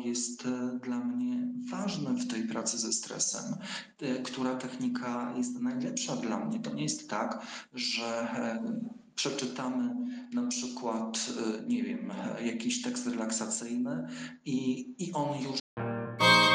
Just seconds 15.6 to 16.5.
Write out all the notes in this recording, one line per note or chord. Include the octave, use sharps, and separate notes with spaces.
A#2 G3
A#1 D#4 C5 C#6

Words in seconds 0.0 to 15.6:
jest e, dla mnie ważne w tej pracy ze stresem, e, która technika jest najlepsza dla mnie. To nie jest tak, że przeczytamy na przykład, e, nie wiem, jakiś tekst relaksacyjny i, i on już